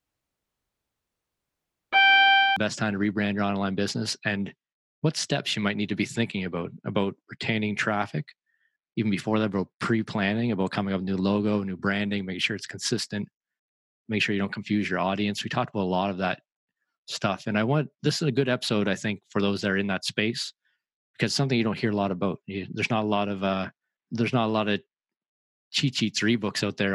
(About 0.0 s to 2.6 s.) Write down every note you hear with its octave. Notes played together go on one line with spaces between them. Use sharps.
G5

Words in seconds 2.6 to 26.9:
best time to rebrand your online business and what steps you might need to be thinking about about retaining traffic even before that about pre-planning about coming up with new logo new branding making sure it's consistent make sure you don't confuse your audience we talked about a lot of that stuff and i want this is a good episode i think for those that are in that space because something you don't hear a lot about. There's not a lot of uh, there's not a lot of cheat sheets or ebooks out there